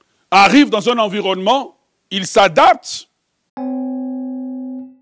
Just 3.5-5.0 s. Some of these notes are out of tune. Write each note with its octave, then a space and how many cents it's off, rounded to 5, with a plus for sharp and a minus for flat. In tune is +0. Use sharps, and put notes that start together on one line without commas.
C4 -35 C#5 -5 G#5 -15